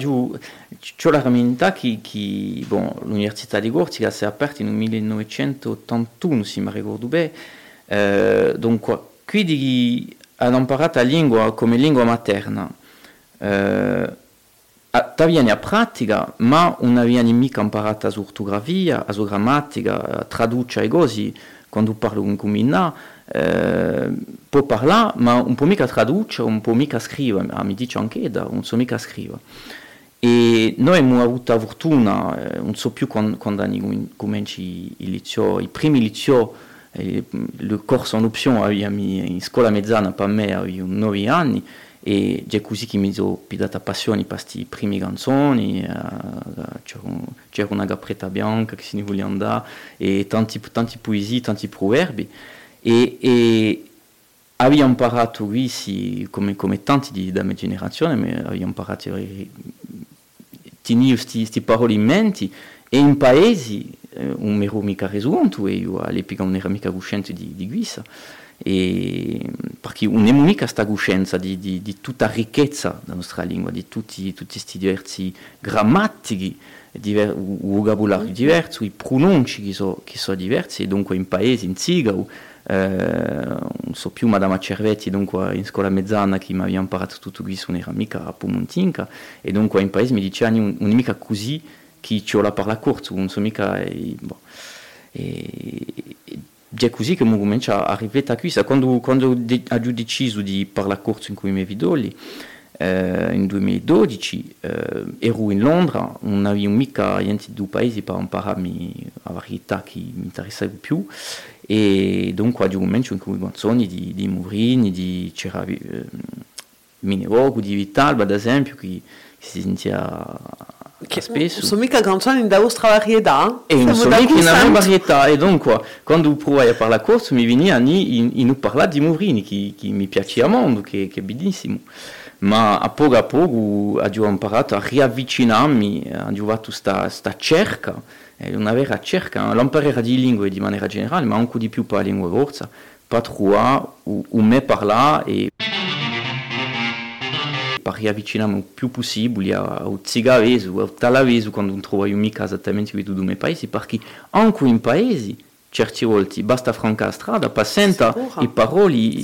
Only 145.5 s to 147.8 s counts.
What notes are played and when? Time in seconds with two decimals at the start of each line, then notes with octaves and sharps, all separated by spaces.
145.60 A3
145.72 G3
145.76 F#3
145.88 D3
146.01 A#2
146.12 A#2
146.24 C3
146.50 A#2
146.57 C3
146.73 A#2
147.21 C3
147.33 D#3
147.38 D3
147.53 C3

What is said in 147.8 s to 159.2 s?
per riavvicinarmi il più possibile al zigavese o al talavese quando trovo mica esattamente qui tutti i miei paesi, perché anche in paesi certi volte basta francare la strada sentire i paroli